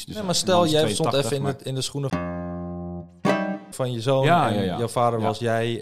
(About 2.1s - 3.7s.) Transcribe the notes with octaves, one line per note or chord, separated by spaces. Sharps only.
F2
F#3 G3 D#4 E5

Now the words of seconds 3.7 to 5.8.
van je zoon. Ja, en ja, ja. Jouw vader was jij.